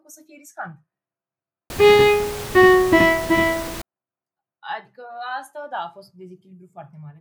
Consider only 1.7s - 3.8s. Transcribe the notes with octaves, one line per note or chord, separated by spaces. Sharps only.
G#4
F#4
E4
E4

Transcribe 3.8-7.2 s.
Adică asta, da, a fost un dezechilibru foarte mare.